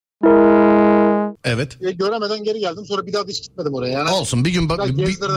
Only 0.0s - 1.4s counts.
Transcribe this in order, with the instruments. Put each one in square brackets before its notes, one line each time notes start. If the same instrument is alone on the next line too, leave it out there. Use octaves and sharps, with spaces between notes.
[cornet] G#3 [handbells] E4 A#4